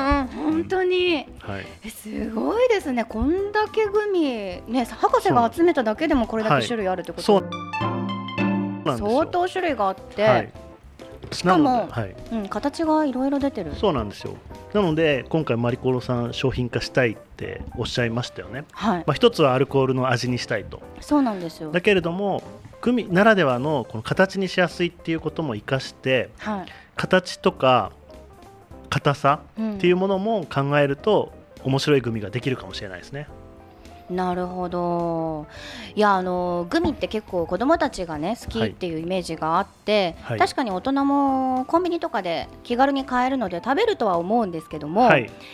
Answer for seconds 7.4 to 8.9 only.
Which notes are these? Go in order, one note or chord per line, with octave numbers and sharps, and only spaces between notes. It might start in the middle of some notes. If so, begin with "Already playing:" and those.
Already playing: G2 F3 D4 F4
D6
A5
A2 G3 C4 F4 C6
C6
C6
A2 G3 D4 F4 A5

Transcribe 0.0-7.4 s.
本当に。はい、えすごいですね。こんだけグミね博士が集めただけでもこれだけ種類あるってことそう。